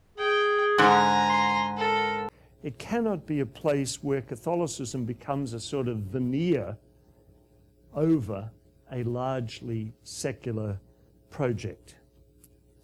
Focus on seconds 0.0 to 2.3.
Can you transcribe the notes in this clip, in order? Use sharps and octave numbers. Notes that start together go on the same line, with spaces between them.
G#4 G5
G#2 D3 G#5 A#5
C6
A4 A#4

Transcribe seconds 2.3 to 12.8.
It cannot be a place where Catholicism becomes a sort of veneer over a largely secular project.